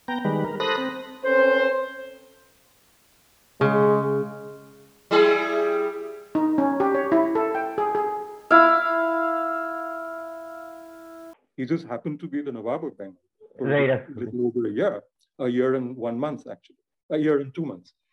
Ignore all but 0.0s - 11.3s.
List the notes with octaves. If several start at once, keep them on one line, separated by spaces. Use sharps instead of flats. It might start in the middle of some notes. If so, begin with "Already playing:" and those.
B3 G5 A#5
D#3 G3 G#3 B4
A#4
A4 C5 B5 D#6 F#6 A#6
C4
C4 C#4 A4 B4 C5
C#3 G#3
G3 E4 G#4
D#4
C#4
G4
C#5
E4
A4
G5
G#4
G#4
E4 F5